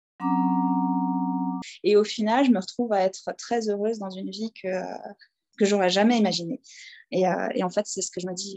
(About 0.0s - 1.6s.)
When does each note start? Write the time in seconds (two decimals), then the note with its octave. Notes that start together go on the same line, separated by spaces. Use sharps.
0.20 F#3 C4 C#4 F#5 A#5 D6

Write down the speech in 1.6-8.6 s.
Et au final, je me retrouve à être très heureuse dans une vie que que j'aurais jamais imaginée. Et, et, en fait, c'est ce que je me dis.